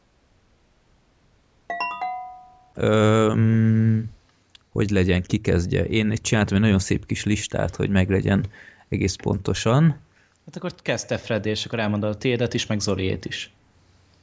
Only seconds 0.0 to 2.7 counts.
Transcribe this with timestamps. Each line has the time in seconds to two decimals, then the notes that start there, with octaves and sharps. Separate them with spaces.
1.70 F5
1.80 B5
1.91 D#6
2.01 F#5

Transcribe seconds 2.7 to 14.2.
Öm, hogy legyen, ki kezdje. Én csináltam egy nagyon szép kis listát, hogy meglegyen egész pontosan. Hát akkor kezdte Fred, és akkor elmondod a tiédet is, meg Zoliét is.